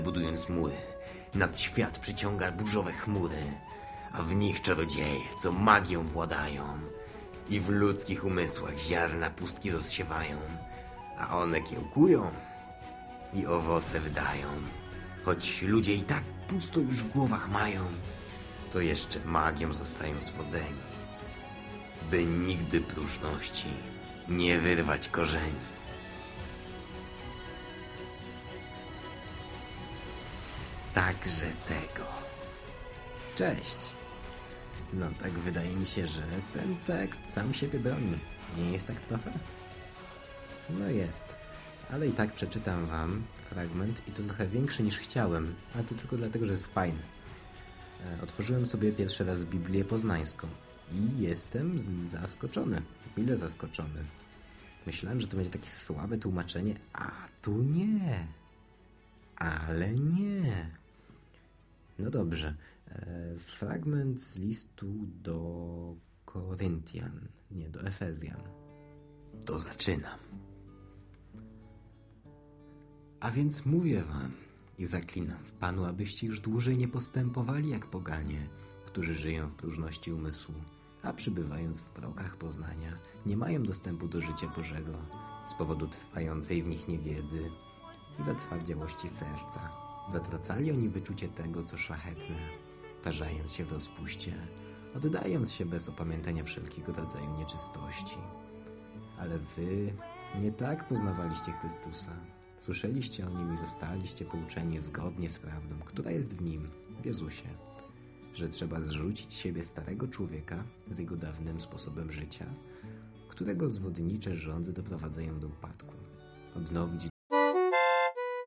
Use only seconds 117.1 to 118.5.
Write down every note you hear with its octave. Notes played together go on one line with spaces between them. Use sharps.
D4 B4 B5
F#4
C5 F5 A5
B4